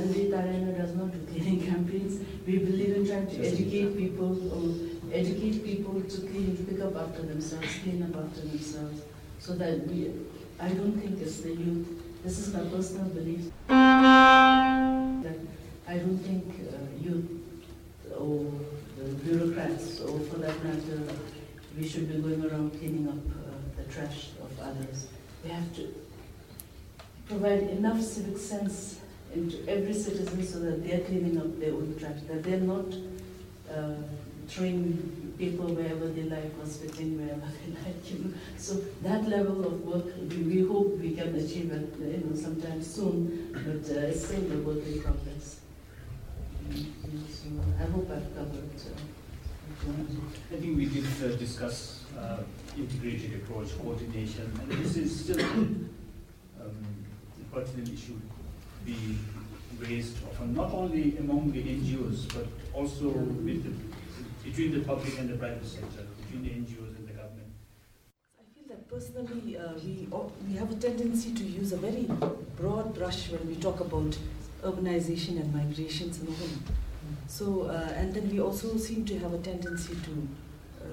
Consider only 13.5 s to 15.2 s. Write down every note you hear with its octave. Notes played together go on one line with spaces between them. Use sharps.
C4
C4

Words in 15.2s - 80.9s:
that I don't think uh, youth or the bureaucrats or for that matter, we should be going around cleaning up uh, the trash of others. We have to provide enough civic sense into every citizen so that they're cleaning up their own trash, that they're not uh, throwing paper wherever they like or spitting wherever they like. You know? So that level of work, we, we hope we can achieve it you know, sometime soon, but uh, it's still a work in progress. so I hope I've covered uh, I think we did uh, discuss uh, integrated approach, coordination, and this is still um, a pertinent issue be raised often, not only among the NGOs, but also with the, between the public and the private sector, between the NGOs and the government. I feel that personally, uh, we, we have a tendency to use a very broad brush when we talk about urbanization and migrations in Oman. So, uh, and then we also seem to have a tendency to uh,